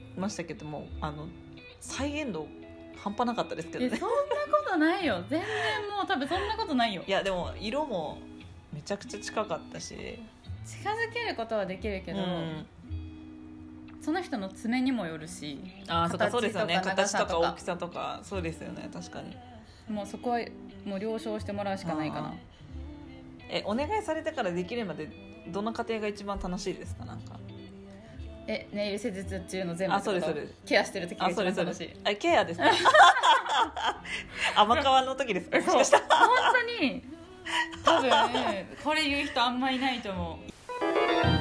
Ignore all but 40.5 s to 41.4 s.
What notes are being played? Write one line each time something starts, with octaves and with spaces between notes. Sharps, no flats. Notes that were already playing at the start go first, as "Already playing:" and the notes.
B4
E4 G4 G#4 D5
F4 G#4 A4 B4 C#5 D5
E4 A#4 B4 F5 A5 A#5
F2 B2 D#3 G5 G6